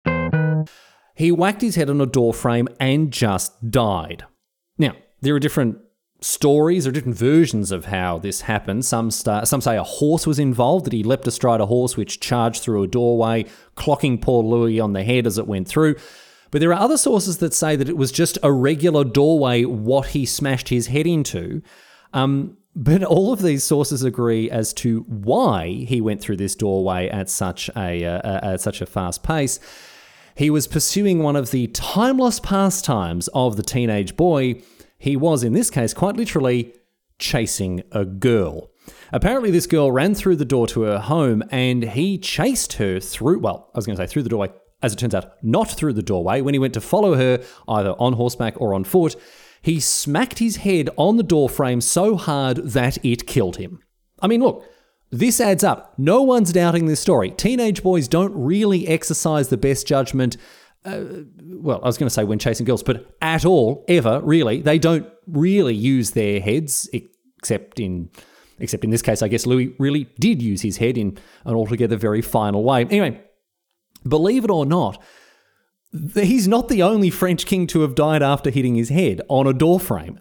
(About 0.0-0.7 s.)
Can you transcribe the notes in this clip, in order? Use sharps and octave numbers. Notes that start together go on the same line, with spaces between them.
E2 C5
D#3 B4